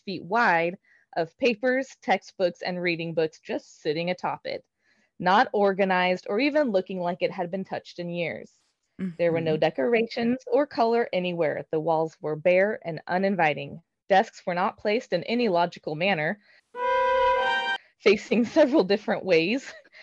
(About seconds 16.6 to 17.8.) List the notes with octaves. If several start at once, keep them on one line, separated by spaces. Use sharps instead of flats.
B4 C5
G5 A#5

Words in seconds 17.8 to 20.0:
facing several different ways,